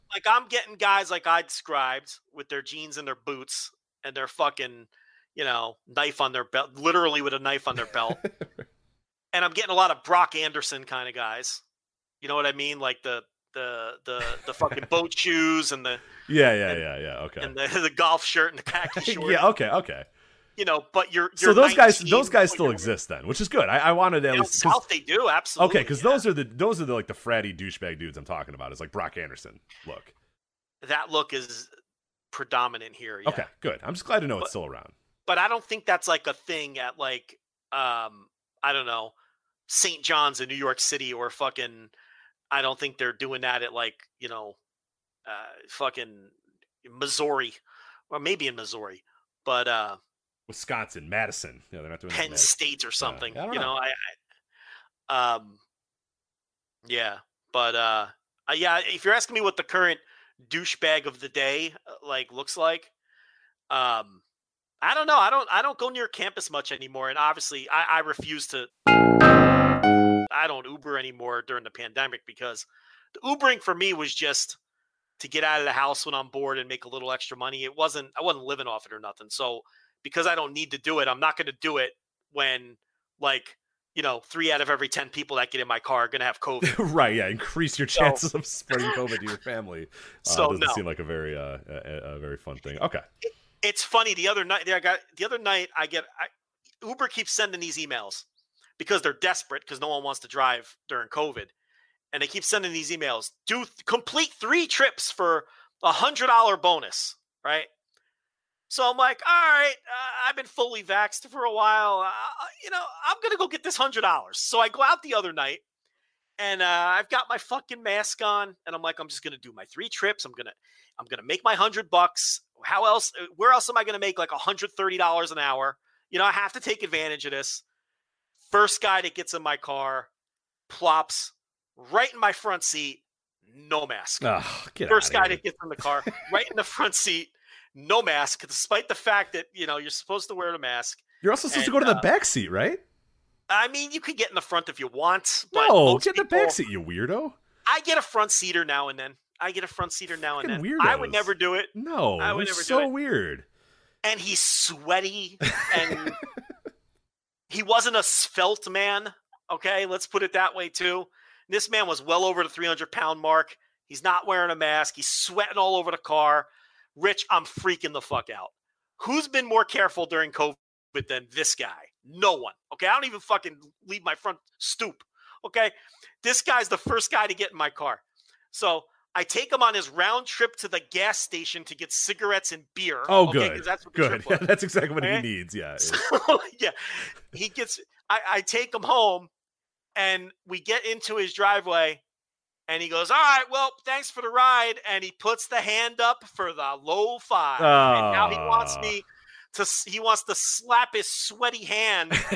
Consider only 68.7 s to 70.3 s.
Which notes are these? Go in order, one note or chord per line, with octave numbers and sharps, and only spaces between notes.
A#1 G#5 F6 C7 D#7 F7
G1 C4 D#5 D#6 E6 G6
G#2 F#5